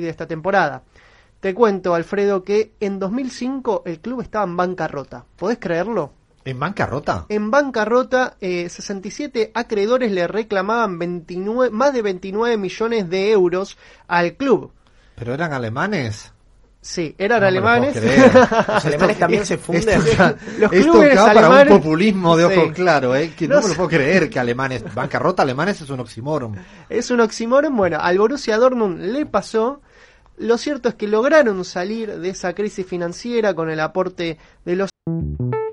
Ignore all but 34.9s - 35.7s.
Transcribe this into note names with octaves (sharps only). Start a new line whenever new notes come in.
E3
D2
B2
A4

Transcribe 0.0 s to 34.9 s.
de esta temporada? Te cuento, Alfredo, que en 2005 el club estaba en bancarrota. ¿Podés creerlo? En bancarrota. En bancarrota, eh, 67 acreedores le reclamaban 29, más de 29 millones de euros al club. Pero eran alemanes. Sí, eran No alemanes. Los alemanes también se funden. Esto, Los esto clubes para un populismo de ojo Sí. claro, ¿eh? Que no, No me lo puedo creer que alemanes. Bancarrota alemanes es un oxímoron. es un oxímoron. Bueno, al Borussia Dortmund le pasó. Lo cierto es que lograron salir de esa crisis financiera con el aporte de los